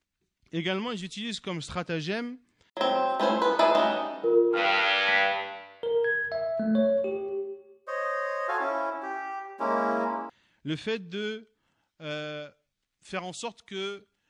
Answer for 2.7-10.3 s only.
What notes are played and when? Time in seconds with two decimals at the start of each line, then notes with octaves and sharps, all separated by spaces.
2.77 F#3 C4
3.20 A3 C#4 E4 C5
3.42 B3 B4
3.59 G#4 B4 C5 D5 E5
3.75 G3 A3 C#4 D#4 F#4
4.23 F4 A#4
4.54 G2 F6 D#7
5.08 B6
5.83 A#4
6.04 G#6
6.32 E5
6.60 A3
6.75 C#5
7.04 G4
7.88 C5 C#5 D#5
8.48 F#4 A4 F5 G#5
8.60 C#4 E4
9.02 G4
9.60 G#3 A#3 C#4 E4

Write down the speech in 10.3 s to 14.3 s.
le fait de euh, faire en sorte que